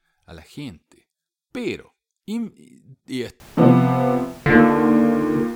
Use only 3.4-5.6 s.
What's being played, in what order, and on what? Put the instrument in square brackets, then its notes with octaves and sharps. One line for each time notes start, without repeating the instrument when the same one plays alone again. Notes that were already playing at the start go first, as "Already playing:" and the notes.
[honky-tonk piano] C3 F3 B3
[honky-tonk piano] D#2 F4 [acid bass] D3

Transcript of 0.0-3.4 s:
a la gente. Pero, y,